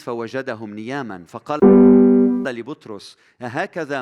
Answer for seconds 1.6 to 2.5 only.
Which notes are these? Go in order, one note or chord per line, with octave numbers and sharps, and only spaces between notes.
G3 B3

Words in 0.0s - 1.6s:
فوجدهم نياما فقال